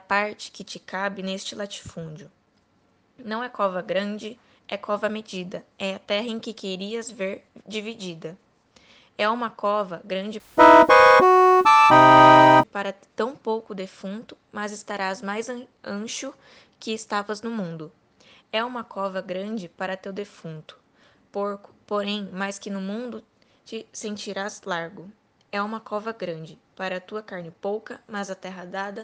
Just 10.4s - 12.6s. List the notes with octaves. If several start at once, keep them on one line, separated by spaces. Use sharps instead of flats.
D#4 E4 B4 D#5 E5
B4 C5 D#5 G#5 C6 C#6
F#4
A5 D6 E6
C3 D#4 D#5 G5 B5